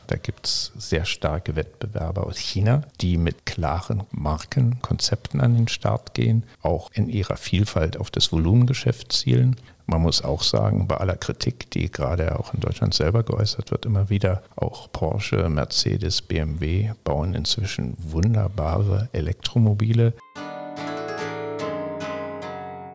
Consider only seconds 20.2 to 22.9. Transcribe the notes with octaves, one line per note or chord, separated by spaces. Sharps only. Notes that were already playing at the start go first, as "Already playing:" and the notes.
Already playing: C5
D#3 G3 B3 D4
A2 E3 A3 D4 F#4
E4
F#4
G#4
A2 E3 A3 D4 A#4
F#2 D#3 G#3 C4
F#2 D#3 G#3 C4 B4
F#2 C#3 F#3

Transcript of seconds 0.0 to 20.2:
Da gibt es sehr starke Wettbewerber aus China, die mit klaren Markenkonzepten an den Start gehen, auch in ihrer Vielfalt auf das Volumengeschäft zielen. Man muss auch sagen, bei aller Kritik, die gerade auch in Deutschland selber geäußert wird, immer wieder, auch Porsche, Mercedes, BMW bauen inzwischen wunderbare Elektromobile.